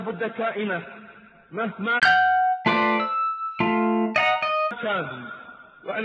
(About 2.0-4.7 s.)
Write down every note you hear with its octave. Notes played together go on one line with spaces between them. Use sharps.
F#5 F6 G6
A3 F4 B4 C5 D5
E6
A3 F4
D#5 F#5 A#5
D#5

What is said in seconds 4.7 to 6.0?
كان. وعن